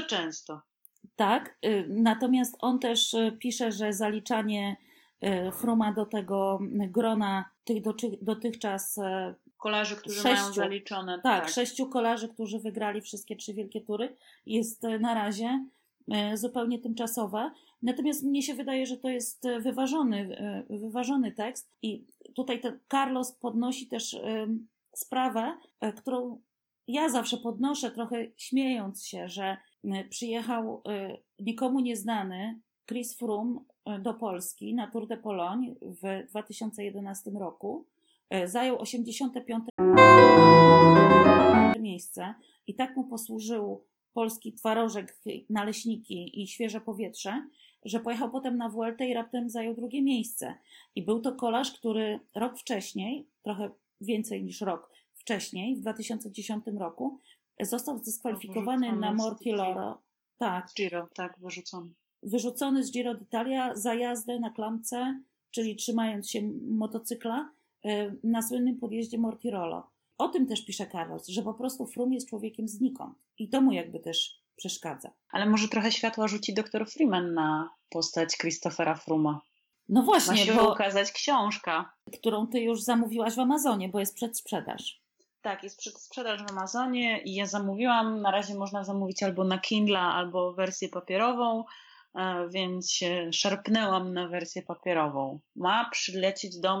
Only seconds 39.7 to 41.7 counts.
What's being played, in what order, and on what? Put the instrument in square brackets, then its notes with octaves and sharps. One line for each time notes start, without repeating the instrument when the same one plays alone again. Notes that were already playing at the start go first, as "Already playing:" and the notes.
[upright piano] F#3
[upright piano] A2 [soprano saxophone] C5
[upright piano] F#3
[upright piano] A2 [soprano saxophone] B4
[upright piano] E3 [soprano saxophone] B4
[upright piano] E3
F#2
E3
[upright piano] G3 [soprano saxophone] C5
[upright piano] F#2 [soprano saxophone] C5
[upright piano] F#2 [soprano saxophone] D#5
[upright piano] F#2 [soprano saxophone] E5
[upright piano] A3 [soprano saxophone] F#5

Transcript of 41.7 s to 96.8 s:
miejsce i tak mu posłużył polski twarożek, naleśniki i świeże powietrze, że pojechał potem na Vueltę i raptem zajął drugie miejsce. I był to kolarz, który rok wcześniej, trochę więcej niż rok wcześniej, w 2010 roku, został zdyskwalifikowany na Mortilloro. Tak. Giro, tak, wyrzucony. Wyrzucony z Giro d'Italia za jazdę na klamce, czyli trzymając się motocykla y, na słynnym podjeździe Mortirolo. O tym też pisze Carlos, że po prostu Frum jest człowiekiem znikąd. I to mu jakby też przeszkadza. Ale może trochę światła rzuci doktor Freeman na postać Christophera Fruma. No właśnie, Ma się bo, ukazać książka. Którą ty już zamówiłaś w Amazonie, bo jest przedsprzedaż. Tak, jest przedsprzedaż w Amazonie i ja zamówiłam. Na razie można zamówić albo na Kindle, albo wersję papierową, e, więc się szarpnęłam na wersję papierową. Ma przylecieć do